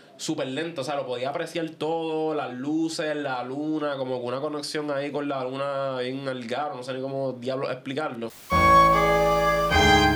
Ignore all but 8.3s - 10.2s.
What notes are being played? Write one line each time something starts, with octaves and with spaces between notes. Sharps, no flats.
A1 C#5 C#6
G#4 D5
D2 G#2 G#4 G5 C6 D#6